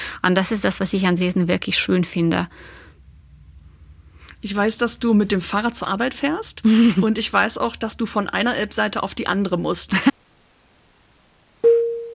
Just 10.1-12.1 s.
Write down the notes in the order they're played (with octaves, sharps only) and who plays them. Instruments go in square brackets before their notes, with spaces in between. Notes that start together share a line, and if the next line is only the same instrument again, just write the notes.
[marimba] A#4